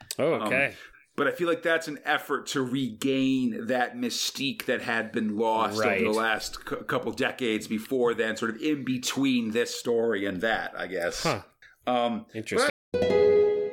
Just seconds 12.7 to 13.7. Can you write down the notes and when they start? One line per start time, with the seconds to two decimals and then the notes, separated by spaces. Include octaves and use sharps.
12.94 B4
13.02 E5
13.10 G#4